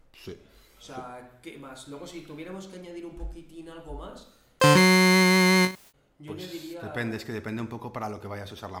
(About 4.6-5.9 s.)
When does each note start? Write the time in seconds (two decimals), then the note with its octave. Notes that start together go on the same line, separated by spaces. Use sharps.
4.61 D3 C5
4.75 F#3 C7